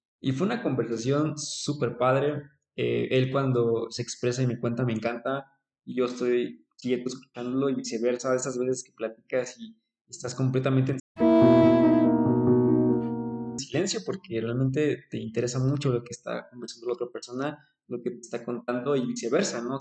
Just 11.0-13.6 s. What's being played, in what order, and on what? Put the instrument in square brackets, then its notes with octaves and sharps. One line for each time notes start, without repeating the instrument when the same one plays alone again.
[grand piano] A#3 [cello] E4
[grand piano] B2
B2
D#4
A#3
B2
B2
D#4
A#3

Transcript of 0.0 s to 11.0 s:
Y fue una conversación súper padre. Eh, él cuando se expresa y me cuenta me encanta y yo estoy quieto escuchándolo y viceversa, esas veces que platicas y estás completamente en